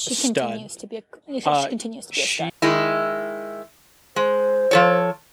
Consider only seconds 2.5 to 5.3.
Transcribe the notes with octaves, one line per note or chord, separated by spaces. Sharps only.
D#3 G#3 E4
G#3 C5
F3 A4 C#5